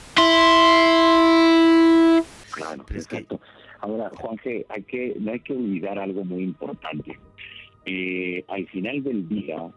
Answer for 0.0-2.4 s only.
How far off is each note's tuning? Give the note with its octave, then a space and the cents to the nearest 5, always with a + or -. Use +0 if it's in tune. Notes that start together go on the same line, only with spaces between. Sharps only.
E4 +0 C6 +0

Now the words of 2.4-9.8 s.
Claro, Pero Ahora, Juanje, hay que, no hay que olvidar algo muy importante. Eh, al final del día,